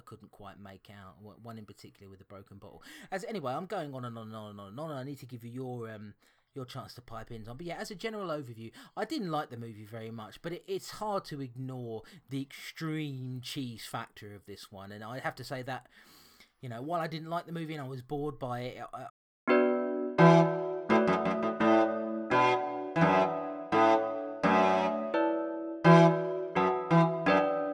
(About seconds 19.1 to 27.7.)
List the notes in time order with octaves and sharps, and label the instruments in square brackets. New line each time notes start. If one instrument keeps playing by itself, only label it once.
[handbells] B3 D4 F#4 B4 D5
[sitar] E3 [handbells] F#4 B4 D5 F#5 A5
[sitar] A2 [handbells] A3 F#4 B4 D5
[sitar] F#2
F#2
A2
[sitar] A2 [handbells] A3 E4 D5
[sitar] B2 [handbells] D4 F#4 D5 A5
[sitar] E3
[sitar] F#2 [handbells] D4 B4 D5 A5
[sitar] A2 [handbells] D4 A4 F#5
[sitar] F#2 [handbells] A3 D4 B4 D5
[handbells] E4 B4 D5 A5
[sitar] E3 [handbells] F#4 B4 D5
[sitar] F#2 [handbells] F#4 B4 F#5 A5
[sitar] E3
[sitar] F#2 [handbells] D4 B4 D5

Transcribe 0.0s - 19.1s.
couldn't quite make out. One in particular with a broken bottle. As anyway, I'm going on and on and on and on. And on. I need to give you your um, your chance to pipe in, Tom. But yeah, as a general overview, I didn't like the movie very much, but it, it's hard to ignore the extreme cheese factor of this one, and I have to say that. You know, while I didn't like the movie and I was bored by it, I,